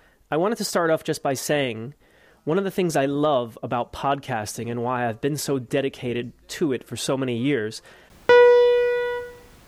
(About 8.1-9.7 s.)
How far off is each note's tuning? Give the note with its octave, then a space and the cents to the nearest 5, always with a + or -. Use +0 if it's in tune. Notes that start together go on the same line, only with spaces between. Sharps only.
B4 -30